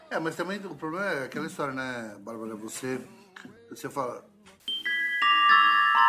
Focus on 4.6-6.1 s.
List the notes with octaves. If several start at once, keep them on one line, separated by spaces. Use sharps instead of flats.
G7
G#6 B6
D6 A#6 F7
C#6 E6 G#6 A6
A#5 C6 A6